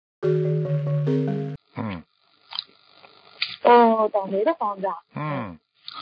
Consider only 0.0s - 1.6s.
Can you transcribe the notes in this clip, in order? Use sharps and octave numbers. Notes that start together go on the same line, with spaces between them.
D#3 F#4 G#4
D#3
D3
D3
C4 G#4 A#4
G3